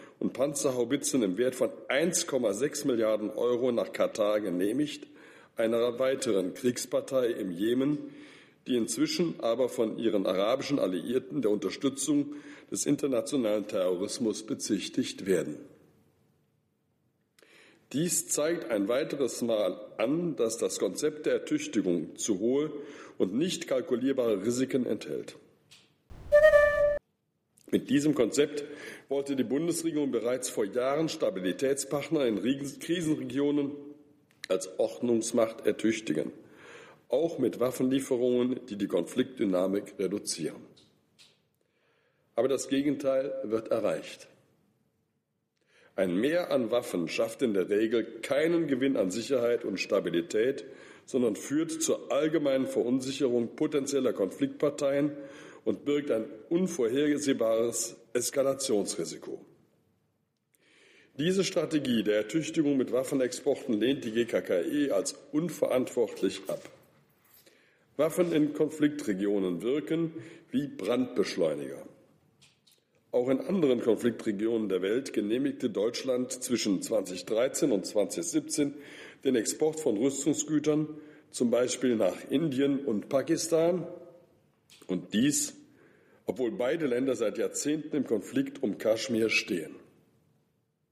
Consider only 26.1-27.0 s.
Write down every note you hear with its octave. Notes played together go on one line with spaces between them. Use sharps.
D5
D#5
D5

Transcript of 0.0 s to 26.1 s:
und Panzerhaubitzen im Wert von 1,6 Milliarden Euro nach Katar genehmigt, einer weiteren Kriegspartei im Jemen, die inzwischen aber von ihren arabischen Alliierten der Unterstützung des internationalen Terrorismus bezichtigt werden. Dies zeigt ein weiteres Mal an, dass das Konzept der Ertüchtigung zu hohe und nicht kalkulierbare Risiken enthält.